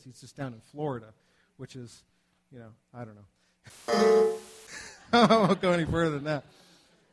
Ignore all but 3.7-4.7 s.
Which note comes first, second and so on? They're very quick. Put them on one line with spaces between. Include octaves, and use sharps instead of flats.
A#2 G#3 F#3 A3